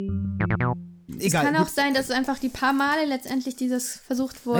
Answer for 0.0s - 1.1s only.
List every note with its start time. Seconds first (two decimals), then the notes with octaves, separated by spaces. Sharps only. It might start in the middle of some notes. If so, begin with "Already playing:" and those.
Already playing: G3
0.09 F#2
0.25 F#2
0.40 G#2 F3
0.50 A2
0.60 B2